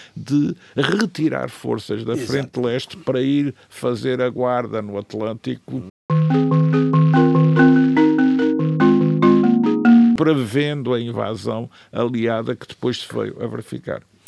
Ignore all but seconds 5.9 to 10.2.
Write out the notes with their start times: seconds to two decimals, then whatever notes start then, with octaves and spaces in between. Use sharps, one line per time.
6.10 D#3
6.30 C4 G#4
6.51 D#3
6.73 C4 G#4
6.93 D#3
7.13 C4 F4 A#4
7.35 D#3
7.56 C4 F4 A#4
7.76 C4
7.97 D#4 A#4
8.19 C4
8.39 D#4 A#4
8.59 D#3
8.80 G#3 C4 F4
9.01 D#3
9.23 G#3 C4 F4
9.43 A#3
9.64 D#4 G#4
9.85 A#3